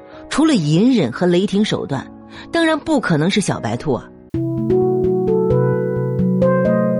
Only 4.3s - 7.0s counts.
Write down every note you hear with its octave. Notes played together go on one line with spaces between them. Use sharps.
C3 E4
A3
F#4
C3
F#3 F#4
F#3 A4
C3 B4
C3
C3
F#3
C3 C5
A3 D#5